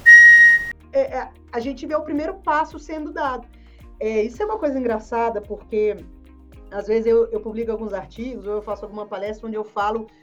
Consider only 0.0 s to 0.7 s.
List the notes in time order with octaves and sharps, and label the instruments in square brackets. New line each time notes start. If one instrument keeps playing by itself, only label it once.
[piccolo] A#6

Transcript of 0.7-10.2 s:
é, é a gente vê o primeiro passo sendo dado. É, isso é uma coisa engraçada, porque às vezes eu, eu, publico alguns artigos ou eu faço alguma palestra onde eu falo